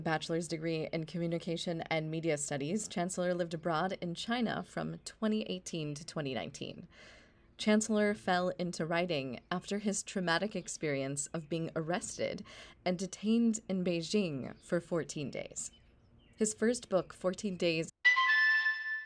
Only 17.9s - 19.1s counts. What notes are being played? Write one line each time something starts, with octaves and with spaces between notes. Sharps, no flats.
B6
C6
A6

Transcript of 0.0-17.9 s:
bachelor's degree in communication and media studies, Chancellor lived abroad in China from 2018 to 2019. Chancellor fell into writing after his traumatic experience of being arrested and detained in Beijing for 14 days. His first book, 14 Days